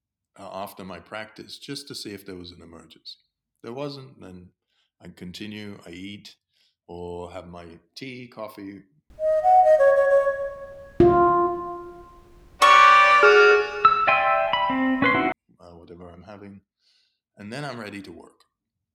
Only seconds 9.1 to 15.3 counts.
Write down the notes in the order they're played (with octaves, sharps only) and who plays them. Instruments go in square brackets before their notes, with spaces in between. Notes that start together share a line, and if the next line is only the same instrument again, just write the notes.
[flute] D#5
F#5
D#5
C#5
C#5
C#5
[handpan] F4
[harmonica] C#4 G4 B4 [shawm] D5 [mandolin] C#6
[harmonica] F#4 [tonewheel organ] G#4 F6
[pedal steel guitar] E6
D5 E5 G5 G#5 C6
B5
C4
C#4 B4 C6
D#4 E4 F#4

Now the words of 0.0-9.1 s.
uh, after my practice just to see if there was an emergency. There wasn't, then I continue. I eat or have my tea, coffee,